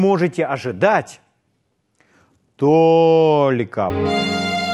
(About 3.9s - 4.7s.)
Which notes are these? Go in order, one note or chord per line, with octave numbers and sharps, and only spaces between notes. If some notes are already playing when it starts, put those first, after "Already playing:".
Already playing: F#2 D#3 G#3
F5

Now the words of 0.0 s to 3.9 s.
можете ожидать только